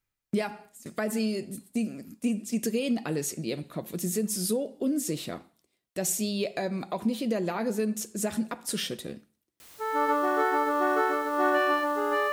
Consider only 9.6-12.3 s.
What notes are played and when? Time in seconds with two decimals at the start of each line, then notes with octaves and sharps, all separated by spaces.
9.80 A4
9.94 D4
10.08 D4
10.23 F#4
10.37 A4
10.52 D4
10.66 D4
10.80 F#4
10.96 A4
11.09 D4
11.25 D4
11.38 F#4
11.53 D5
11.68 D4
11.82 D4
11.96 G#4
12.11 D5